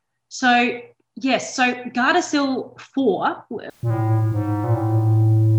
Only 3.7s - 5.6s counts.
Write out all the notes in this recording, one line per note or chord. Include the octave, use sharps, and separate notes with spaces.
A#2
A2
G#2
A#2
A2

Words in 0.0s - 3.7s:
so, yes, so Gardasil 4,